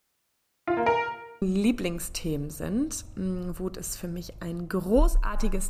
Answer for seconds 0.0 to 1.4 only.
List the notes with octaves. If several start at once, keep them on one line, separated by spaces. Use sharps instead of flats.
F4
A#3
A#4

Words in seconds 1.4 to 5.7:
Lieblingsthemen sind. Mm, Wut ist für mich ein großartiges